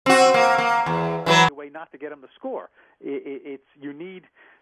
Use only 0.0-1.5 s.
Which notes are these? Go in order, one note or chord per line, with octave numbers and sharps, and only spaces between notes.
C4 F#4
A#3
A#3
E2
E3 F#3 B4